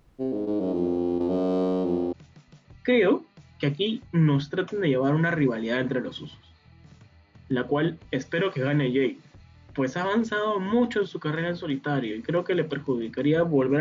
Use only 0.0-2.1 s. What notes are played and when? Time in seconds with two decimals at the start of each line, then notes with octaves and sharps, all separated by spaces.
0.19 C3
0.32 G#2
0.46 G#2
0.60 F#2
0.73 F2
1.20 F2
1.29 F#2
1.84 F2